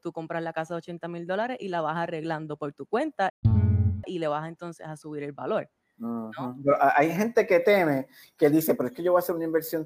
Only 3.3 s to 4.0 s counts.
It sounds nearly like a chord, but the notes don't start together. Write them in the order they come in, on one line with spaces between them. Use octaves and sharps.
A2 F#2 G#3